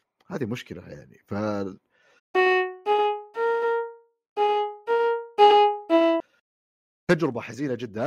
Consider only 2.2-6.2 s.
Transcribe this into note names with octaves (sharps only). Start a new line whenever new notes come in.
F#4
G#4
A#4
G#4
A#4
G#4
E4